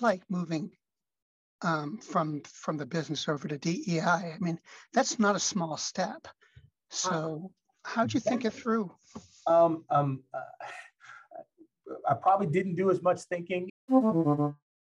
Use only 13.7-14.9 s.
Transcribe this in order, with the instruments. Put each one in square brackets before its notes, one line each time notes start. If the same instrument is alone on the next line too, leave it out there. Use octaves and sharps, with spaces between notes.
[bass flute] C4
A3
E3
D3
D3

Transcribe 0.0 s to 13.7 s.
like moving um, from from the business over to DEI? I mean, that's not a small step. So, how'd you think it through? Um, um, uh, I probably didn't do as much thinking